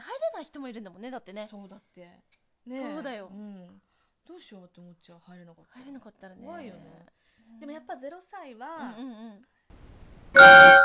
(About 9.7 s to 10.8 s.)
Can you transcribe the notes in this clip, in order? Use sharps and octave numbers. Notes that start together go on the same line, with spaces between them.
C#5 G5 F6 F#6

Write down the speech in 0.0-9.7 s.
入れない人もいるんだもんねだってね。そうだって。そうだよ。ん。どうしようって思っちゃう。入れなかった入れなかったらね。怖いよね。でもやっぱ0歳はうんうんうん